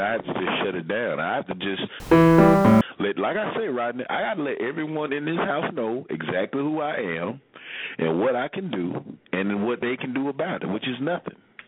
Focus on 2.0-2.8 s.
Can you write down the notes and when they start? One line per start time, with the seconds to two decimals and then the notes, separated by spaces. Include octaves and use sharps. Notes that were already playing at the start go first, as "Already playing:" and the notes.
2.11 E3
2.38 G3
2.65 A2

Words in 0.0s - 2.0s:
and I have to just shut it down. I have to just